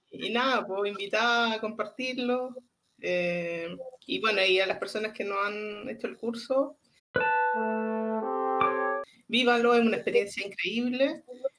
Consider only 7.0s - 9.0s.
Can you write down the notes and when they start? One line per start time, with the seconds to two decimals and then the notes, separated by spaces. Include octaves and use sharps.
7.16 B4 A5
7.56 A3
8.21 C4 G4 A4
8.61 C#5 D6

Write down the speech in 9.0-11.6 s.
vívanlo, es una experiencia increíble